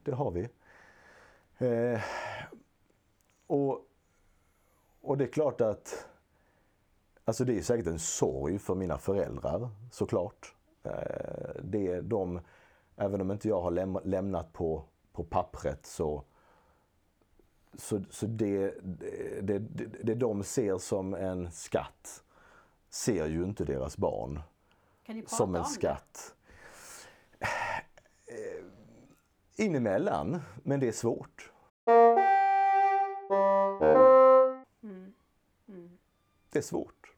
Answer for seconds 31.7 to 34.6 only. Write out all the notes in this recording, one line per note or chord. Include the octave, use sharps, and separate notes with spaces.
A#3
G4
G3
D#2
C4